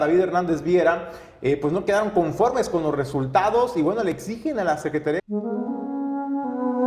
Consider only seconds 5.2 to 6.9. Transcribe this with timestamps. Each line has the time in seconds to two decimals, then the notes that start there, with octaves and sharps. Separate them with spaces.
5.29 G#3
5.42 A#3
5.55 B3
5.68 C#4
6.44 B3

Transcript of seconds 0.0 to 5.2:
David Hernández Viera, eh, pues no quedaron conformes con los resultados y bueno, le exigen a la Secretaría